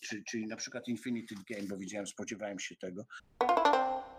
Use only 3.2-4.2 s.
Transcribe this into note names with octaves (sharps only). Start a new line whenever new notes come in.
B3
F4
E4
D4
C4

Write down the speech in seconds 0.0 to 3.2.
czy, czyli na przykład Infinity Game, bo widziałem, spodziewałem się tego.